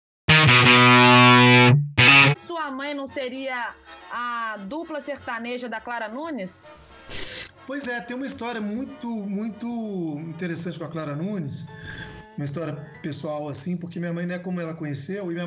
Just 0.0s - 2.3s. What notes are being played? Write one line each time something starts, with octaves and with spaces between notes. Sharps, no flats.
D#3
B2
B2
B2
C#3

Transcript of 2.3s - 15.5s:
sua mãe não seria a dupla sertaneja da Clara Nunes? Pois é, tem uma história muito, muito interessante com a Clara Nunes, uma história pessoal assim, porque minha mãe não é como ela conheceu, e minha